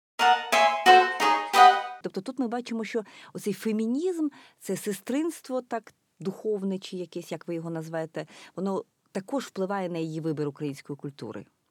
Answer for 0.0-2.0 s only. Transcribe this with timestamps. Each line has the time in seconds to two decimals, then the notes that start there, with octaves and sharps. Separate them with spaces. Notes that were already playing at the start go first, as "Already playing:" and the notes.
0.19 A#4 D#5 F#5 A5
0.52 C#5 E5 G#5 C6
0.86 F#4 A4 C5
1.20 D#4 G#4 C#5
1.53 G4 B4 D#5 F#5